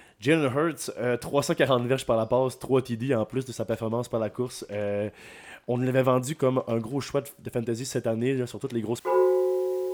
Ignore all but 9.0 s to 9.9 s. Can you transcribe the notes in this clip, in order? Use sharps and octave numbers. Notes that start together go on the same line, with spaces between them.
F#4 A4 C5 G#5 B5